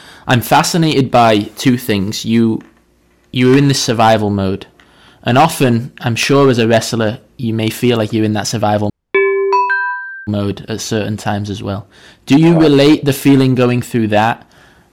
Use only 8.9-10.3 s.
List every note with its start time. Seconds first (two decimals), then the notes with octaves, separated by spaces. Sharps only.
9.15 G4
9.53 B5
9.70 G6